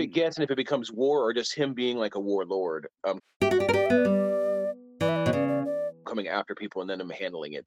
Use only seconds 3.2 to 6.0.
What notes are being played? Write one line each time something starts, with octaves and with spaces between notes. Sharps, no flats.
G4 E5
F#4
G4 D5
A#4
G4 D5
B3 E5
D5
G3
E3 D5
E5
D5
B2 C#5
C#3 D5
D5
D5